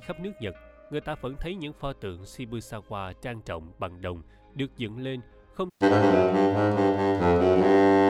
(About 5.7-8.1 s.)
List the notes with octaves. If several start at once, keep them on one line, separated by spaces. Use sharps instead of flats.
G2
G#2
G2
F#2
G2
G#2
G2
G2
F2
F#2
F#2
G2